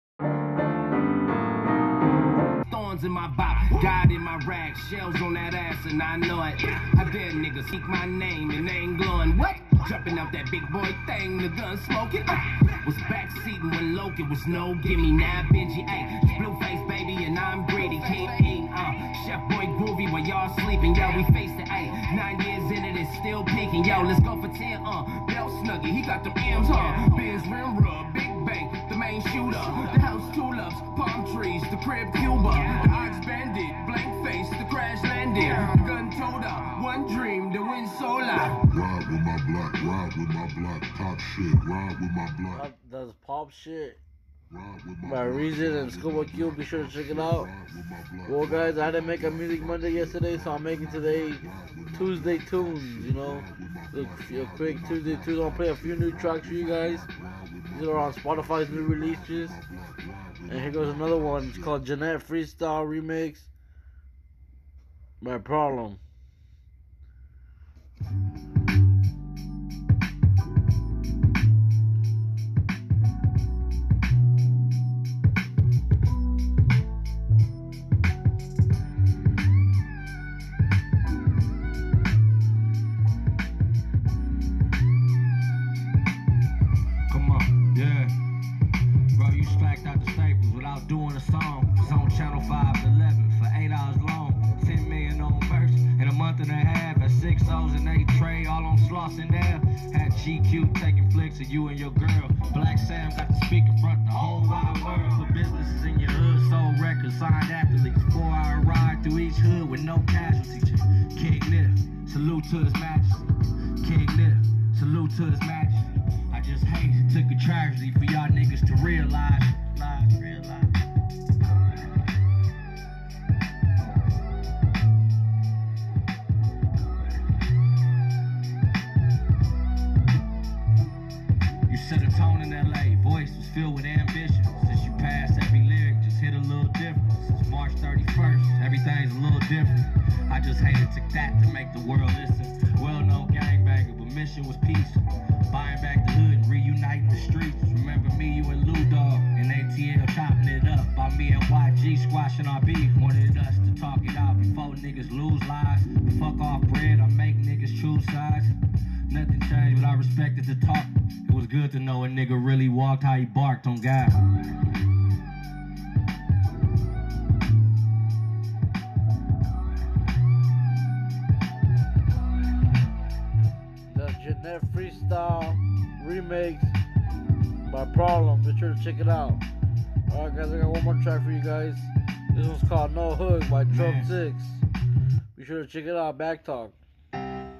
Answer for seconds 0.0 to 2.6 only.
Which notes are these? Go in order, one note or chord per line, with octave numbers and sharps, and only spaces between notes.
D2 D3 F#3 A#3 D4
D#2 D3 F3 A3 D4
F#2 D3 G3 B3
A1 A2 F#3 A#3
C2 B2 F#3 A#3 D#4
E1 D2 C3 D#3 F#3
C#2 C3 F3 A3 D4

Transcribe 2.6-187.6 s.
Thorns in my bop, God in my rag. Shells on that ass, and I know it. I dare niggas seek my name, and they ain't glowing. What? Jumping out that big boy thing, the gun smoking. Uh, was backseating when Loki was no gimme. Now Benji, ayy. Blue face, baby, and I'm greedy. Keep eating, uh. Chef boy groovy while y'all sleeping. Yo, we faced it, ayy. Nine years in it, it's still peaking. Yo, let's go for 10, uh. Bell Snuggie, he got the M's, huh? Biz Rim Rub, Big Bang, the main shooter. The house tulips, palm trees, the crib Cuba. The ox bandit, blank face, the crash landed. The gun one dream, the wind solar. Ride with my block, ride with my block, pop shit. Ride with my block, that's Pop Shit my by Reason and with Schoolboy Q. Be sure to check it out. Ride with my block, Well, guys, I didn't make a Music Monday yesterday, so I'm making today Tuesday tunes, you know. A, a quick Tuesday tunes. I'll play a few new tracks for you guys. These are on Spotify's new releases. And here goes another one. It's called Jeanette Freestyle Remix by Problem. Come on, yeah. Bro, you smacked out the staples without doing a song. It's on Channel 5 at 11 for eight hours long. 10 million on verse in a month and a half. Six O's and eight trade, all on sloss in there. Had GQ taking flicks of you and your girl. Black Sam got the speaker front the whole wide world. For businesses in your hood, sold records, signed athletes. Four hour ride through each hood with no casualties. King Nip, salute to his majesty. King Nip, salute to his majesty. I just hate took a tragedy for set a tone in LA, voice was filled with ambition. Since you passed every lyric, just hit a little different. Since March 31st, everything's a little different. I just hated took that to make the world listen. Well known gangbanger, but mission was peaceful. Buying back the hood and reuniting the streets. Remember me, you and Lou Dog and ATL chopping it up. By me and YG squashing our beef. Wanted us to talk it out before niggas lose lives. Fuck off bread, I make niggas choose sides. Nothing changed, but I respected the talk. It was good to know a nigga really walked how he barked on God. The Jeanette Freestyle Remix by Problem. Be sure to check it out. Alright, guys, I got one more track for you guys. This one's called No Hook by Trump Man. 6. Be sure to check it out. Back Talk.